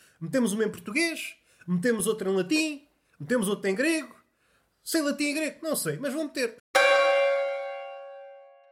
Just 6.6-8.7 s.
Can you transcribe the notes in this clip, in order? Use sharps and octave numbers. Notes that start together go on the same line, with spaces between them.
C#5 F5 G5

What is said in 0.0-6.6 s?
Metemos uma em português. Metemos outra em latim. Metemos outra em grego. Sei latim e grego? Não sei. Mas vamos meter.